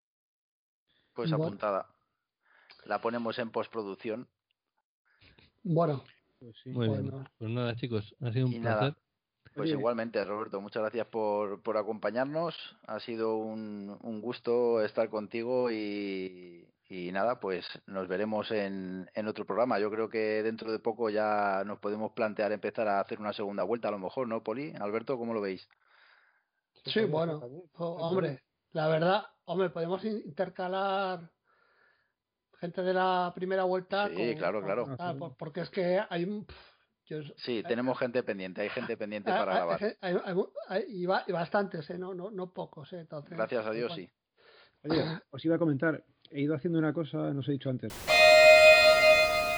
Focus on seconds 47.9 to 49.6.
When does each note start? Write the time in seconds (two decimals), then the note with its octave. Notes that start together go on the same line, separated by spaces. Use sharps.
48.09 D#5 F5 D#6